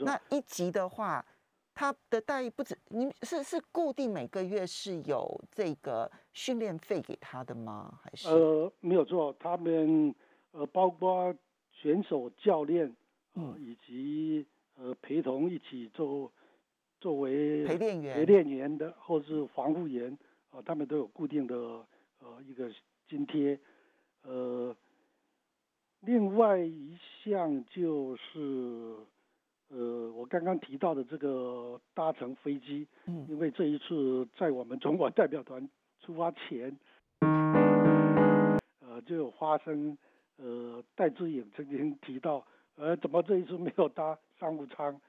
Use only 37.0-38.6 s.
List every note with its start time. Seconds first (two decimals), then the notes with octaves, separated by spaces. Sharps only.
37.22 D#3
37.53 G#3 B3 D4
37.85 D#3
38.17 G#3 B3 D4